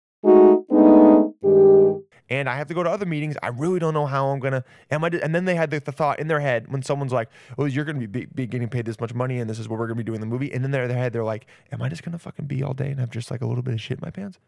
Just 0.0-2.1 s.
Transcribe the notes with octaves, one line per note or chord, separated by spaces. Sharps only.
G#3 A3 D#4 F#4
G#3 A3 B3 D4 D#4
G2 D#3 G#3 G4